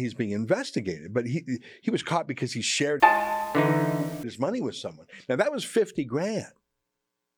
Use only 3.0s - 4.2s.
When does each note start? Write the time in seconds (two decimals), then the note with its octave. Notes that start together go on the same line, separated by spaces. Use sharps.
3.02 G#3 G#5 A5
3.55 D3 E3 D#4